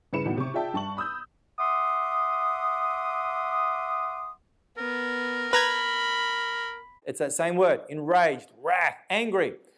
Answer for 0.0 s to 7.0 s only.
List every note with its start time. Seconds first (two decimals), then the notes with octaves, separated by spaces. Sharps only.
0.13 G2 C#3 E4 B4 C#7 E7
0.25 D#2 A2 D#3 F#3 B3
0.38 C3 C#6
0.54 F4 G#4 D5 E5 G5 A5
0.74 G2 A5 C#6 F#7
0.97 B5 D#6 E6 G6
1.58 E5 F#5 C6 D6 D#6
4.78 B3 A#4
5.53 B4 A#5 B5 G#6